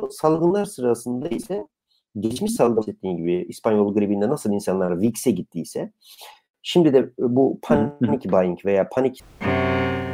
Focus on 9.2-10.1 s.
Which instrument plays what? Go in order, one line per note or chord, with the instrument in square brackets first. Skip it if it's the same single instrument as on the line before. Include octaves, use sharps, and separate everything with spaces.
[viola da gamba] F#2 C3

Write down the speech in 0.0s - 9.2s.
Salgınlar sırasında ise geçmiş salgın ettiğin gibi İspanyol gribinde nasıl insanlar VIX'e gittiyse şimdi de bu panik buying veya panik